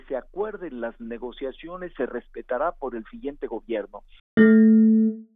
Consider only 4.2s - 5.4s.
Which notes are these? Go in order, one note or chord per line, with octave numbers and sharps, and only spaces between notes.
A3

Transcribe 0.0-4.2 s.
se acuerde en las negociaciones se respetará por el siguiente gobierno.